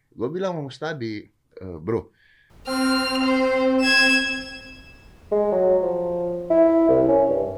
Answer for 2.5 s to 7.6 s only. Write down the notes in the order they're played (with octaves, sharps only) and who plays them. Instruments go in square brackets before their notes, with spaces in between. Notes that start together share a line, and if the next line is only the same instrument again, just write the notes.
[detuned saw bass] C4 [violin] F6
[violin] C5
G#6 E7
[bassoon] G#3
F#3
F3
E4
C2
C#4
G2